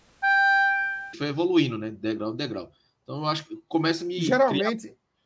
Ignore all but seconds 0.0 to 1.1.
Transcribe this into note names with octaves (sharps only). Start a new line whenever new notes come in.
G5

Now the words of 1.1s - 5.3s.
Foi evoluindo, né? Degrau degrau. Então, eu acho que começa a me. Geralmente, criar...